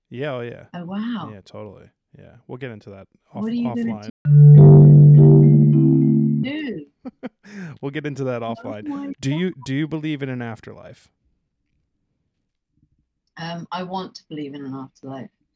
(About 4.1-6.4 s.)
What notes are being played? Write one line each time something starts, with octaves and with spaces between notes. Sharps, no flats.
D3
G3 A#3 E4 G4
D3
G3 A#3 E4 G4
A3
C4 E4
A3